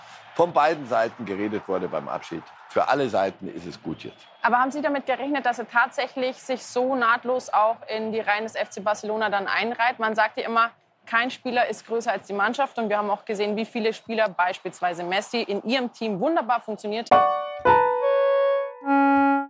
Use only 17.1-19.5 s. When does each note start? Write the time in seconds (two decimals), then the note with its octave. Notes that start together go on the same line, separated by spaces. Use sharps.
17.11 D5 F#5 C#6
17.65 B4 A5 A#5
18.03 C#5
18.84 C#4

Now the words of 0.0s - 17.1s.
von beiden Seiten geredet wurde beim Abschied. Für alle Seiten ist es gut jetzt. Aber haben Sie damit gerechnet, dass er tatsächlich sich so nahtlos auch in die Reihen des FC Barcelona dann einreiht? Man sagt ja immer, kein Spieler ist größer als die Mannschaft. Und wir haben auch gesehen, wie viele Spieler, beispielsweise Messi, in ihrem Team wunderbar funktioniert